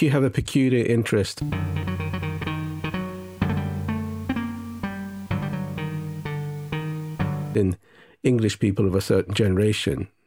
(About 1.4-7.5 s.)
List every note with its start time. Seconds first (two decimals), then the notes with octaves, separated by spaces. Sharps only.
1.41 D3
1.52 F#2 D3 D#3
1.76 D#3
1.87 F#3
2.00 D#3
2.13 F#3
2.22 D#3
2.41 D3
2.46 D#3
2.84 D#3
2.94 F#3
3.41 F#2 D3 G3
3.49 A3
3.57 G3
3.88 A3
4.29 C4
4.36 A#3
4.83 G3
5.30 G2 D3 F#3
5.42 G3
5.53 F#3
5.77 D#3
6.25 D3
6.72 D#3
7.19 G2 D3 F#3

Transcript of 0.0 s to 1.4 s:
you have a peculiar interest